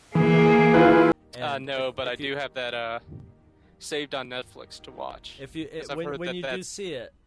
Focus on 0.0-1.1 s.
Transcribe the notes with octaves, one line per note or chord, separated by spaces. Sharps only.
E3 A#3 G#4
E3 E4 F4 B4